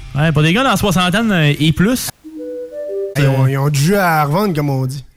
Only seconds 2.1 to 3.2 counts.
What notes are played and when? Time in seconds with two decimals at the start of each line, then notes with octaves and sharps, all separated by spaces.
2.24 D#4
2.38 B4
2.71 D5
2.88 G4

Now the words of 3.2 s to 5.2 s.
Hey, ils, ont, euh, ils ont du jus à revendre, comme on dit.